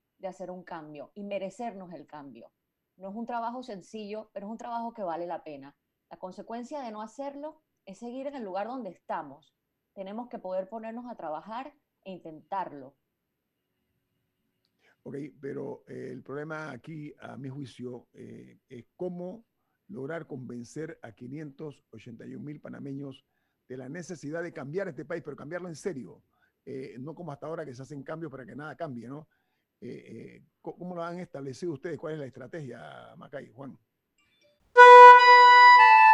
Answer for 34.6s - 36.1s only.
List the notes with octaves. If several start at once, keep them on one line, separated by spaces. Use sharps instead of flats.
B4
B5
A5